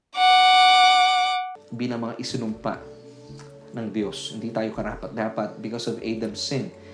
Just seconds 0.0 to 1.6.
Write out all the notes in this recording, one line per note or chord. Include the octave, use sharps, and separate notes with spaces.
F#5 D6